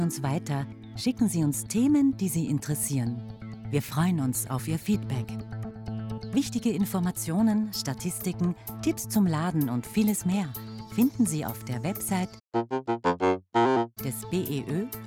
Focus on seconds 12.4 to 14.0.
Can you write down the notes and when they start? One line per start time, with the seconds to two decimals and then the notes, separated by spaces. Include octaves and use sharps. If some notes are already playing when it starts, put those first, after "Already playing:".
12.54 A#2
12.71 C3
12.88 A#2
13.05 F2
13.22 F#2
13.55 A#2
13.66 C3
13.77 A#2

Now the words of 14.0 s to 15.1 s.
des BEÖ